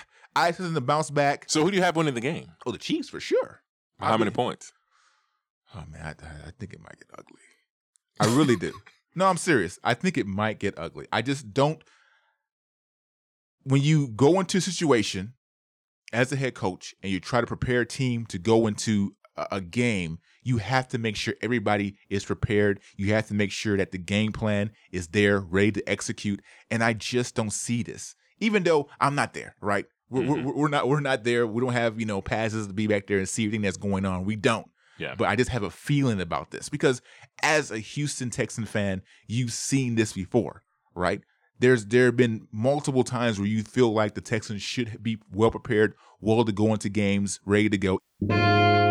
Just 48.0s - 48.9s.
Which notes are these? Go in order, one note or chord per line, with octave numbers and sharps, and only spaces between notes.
G2
G#2 F4